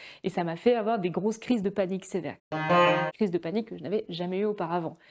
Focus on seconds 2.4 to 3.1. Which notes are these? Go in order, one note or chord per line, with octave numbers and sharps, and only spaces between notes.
D#3
F3
D#3